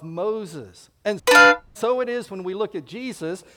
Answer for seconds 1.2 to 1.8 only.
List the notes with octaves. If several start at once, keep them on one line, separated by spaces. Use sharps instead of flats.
D4 B4 F5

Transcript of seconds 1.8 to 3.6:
so it is when we look at Jesus.